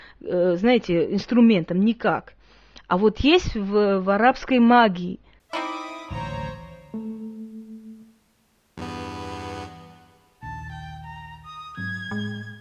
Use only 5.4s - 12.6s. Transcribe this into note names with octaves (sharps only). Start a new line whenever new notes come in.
C4 D#4 E4 E5 D6 D#6
D1 A1 D#2 C5 C#5 A#5
A3
E2 G2 B3
A#1 D#2 A5
G5
A#5
D#6
G#2 F#3 C4 G#6
A2 G#3